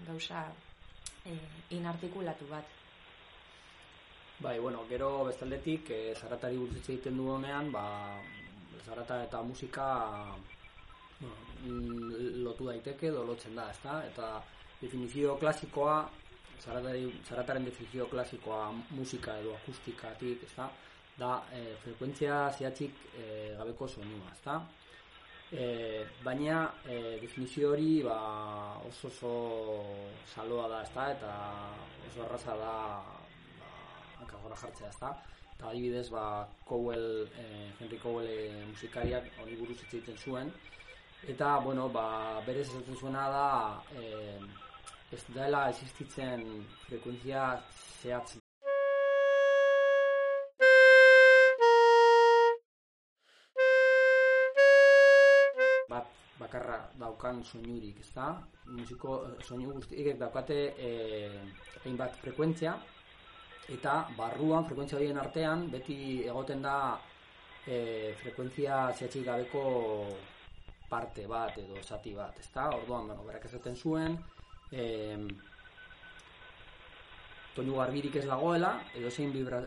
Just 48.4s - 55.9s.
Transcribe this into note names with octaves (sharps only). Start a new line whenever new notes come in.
C#5
C5
A#4
C5
C#5
C5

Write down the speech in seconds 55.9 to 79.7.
bat bakarra daukan soinurik, ezta? Musiko soinu guztiek daukate eh, hainbat frekuentzia, eta barruan, frekuentzia horien artean, beti egoten da eh, frekuentzia zehatzik gabeko parte bat edo zati bat, ezta? Orduan, bueno, berak esaten zuen, eh, toinu garbirik ez dagoela, edo zein vibra,